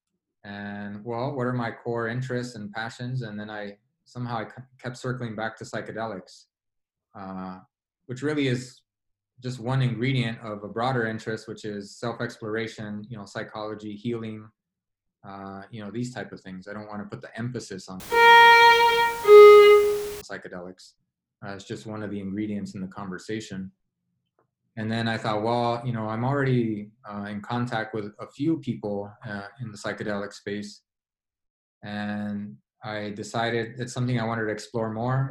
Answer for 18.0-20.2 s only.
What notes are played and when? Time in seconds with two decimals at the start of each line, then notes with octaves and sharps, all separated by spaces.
18.14 A#4
19.26 G#4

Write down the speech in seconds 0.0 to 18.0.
and well what are my core interests and passions and then i somehow i kept circling back to psychedelics uh, which really is just one ingredient of a broader interest which is self-exploration you know psychology healing uh, you know these type of things i don't want to put the emphasis on